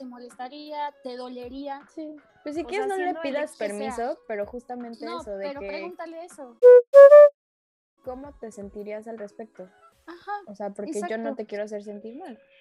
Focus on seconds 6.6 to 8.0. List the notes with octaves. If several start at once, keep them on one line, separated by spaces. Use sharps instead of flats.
B4
C#5
D5